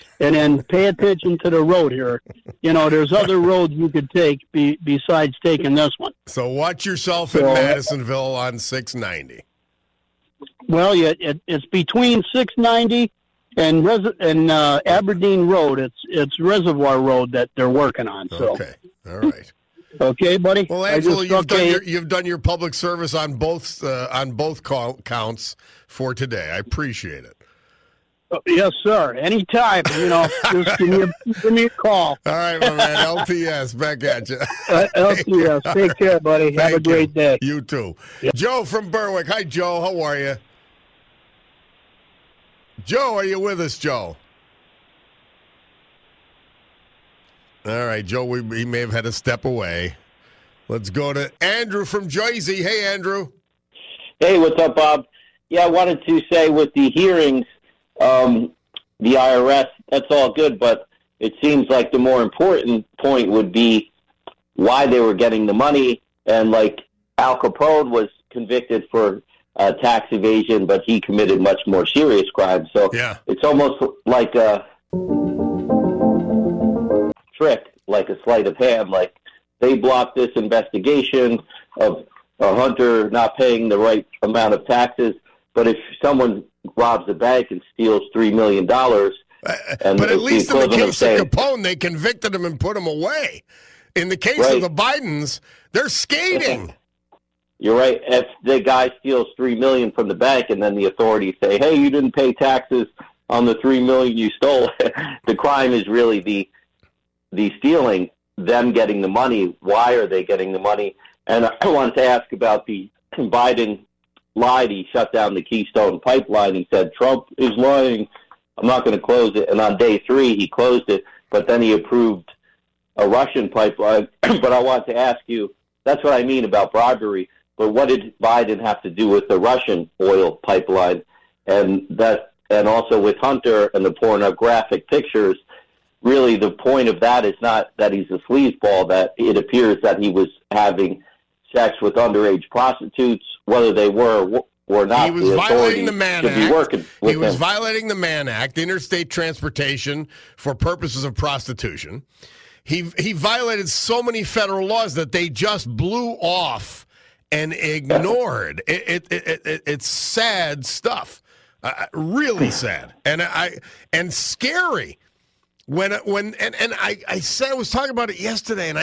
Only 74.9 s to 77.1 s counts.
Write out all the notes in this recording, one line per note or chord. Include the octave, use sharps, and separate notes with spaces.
F#3
A#3 D4 G4
F#3
A#3 D4 G4
F#3
A3 C4 D#4
F#3
A3 C4 D#4
F3
A3 C4
F3
A3 C4
A#3
D#4 G#4 C5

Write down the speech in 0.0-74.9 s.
and then pay attention to the road here. You know, there's other roads you could take be, besides taking this one. So watch yourself in So- Madisonville on 690. Well, yeah, it, it's between 690 and Res- and uh, Aberdeen Road. It's it's Reservoir Road that they're working on. So Okay. All right. okay, buddy. Well, just- you've done your you've done your public service on both uh, on both call, counts for today. I appreciate it. Yes, sir. Anytime, you know, just give me a, give me a call. All right, my man. LTS, back at you. Uh, LTS. Take care, buddy. Have a Thank you. great day. You too. Joe from Berwick. Hi, Joe. How are you? Joe, are you with us, Joe? All right, Joe, we, he may have had to step away. Let's go to Andrew from Jersey. Hey, Andrew. Hey, what's up, Bob? Yeah, I wanted to say with the hearings, um, the IRS, that's all good, but it seems like the more important point would be why they were getting the money. And like Al Capone was convicted for uh, tax evasion, but he committed much more serious crimes. So yeah. it's almost like a